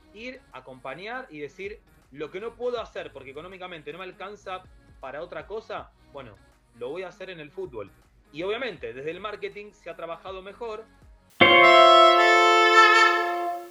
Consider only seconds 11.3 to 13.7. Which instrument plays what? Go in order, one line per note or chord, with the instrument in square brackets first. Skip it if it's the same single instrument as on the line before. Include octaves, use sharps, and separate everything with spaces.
[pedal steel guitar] F4 C5 C#5
[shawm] E5
A4